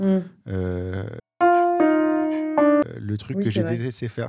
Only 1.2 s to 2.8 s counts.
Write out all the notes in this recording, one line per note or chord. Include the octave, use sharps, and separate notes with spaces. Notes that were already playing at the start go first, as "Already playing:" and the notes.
F4
D#4
D4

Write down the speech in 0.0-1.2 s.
Mm. euh,